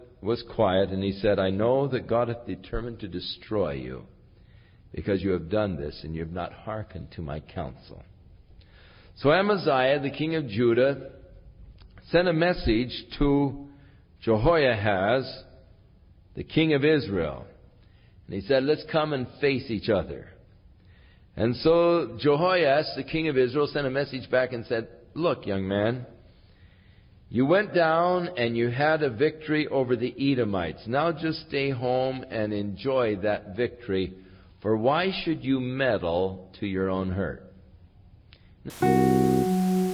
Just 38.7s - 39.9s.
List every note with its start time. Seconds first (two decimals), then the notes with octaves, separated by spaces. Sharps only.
38.82 C2 F#4
39.46 F#3